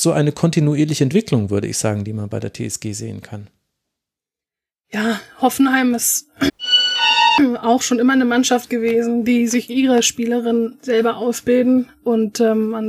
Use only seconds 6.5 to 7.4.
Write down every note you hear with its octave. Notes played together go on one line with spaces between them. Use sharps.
F#6
A5 A#5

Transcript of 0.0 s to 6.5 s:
so eine kontinuierliche Entwicklung, würde ich sagen, die man bei der TSG sehen kann. Ja, Hoffenheim ist